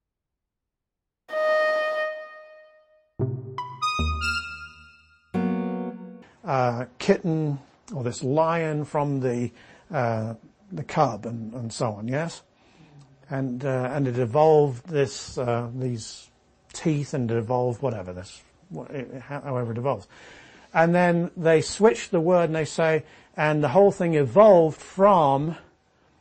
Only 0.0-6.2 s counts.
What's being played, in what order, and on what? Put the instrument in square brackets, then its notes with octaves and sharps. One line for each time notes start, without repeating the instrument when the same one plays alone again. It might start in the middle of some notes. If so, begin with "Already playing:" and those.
[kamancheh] D#5
[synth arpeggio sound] A2 C3
B5
[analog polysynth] D#6
[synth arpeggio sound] D#2 D#7
[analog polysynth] F6 E7
[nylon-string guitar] F#3 A#3 B3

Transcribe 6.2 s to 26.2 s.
uh, kitten or this lion from the uh, the cub and, and so on. Yes, and uh, and it evolved this uh, these teeth and it evolved whatever this however it evolves, and then they switch the word and they say and the whole thing evolved from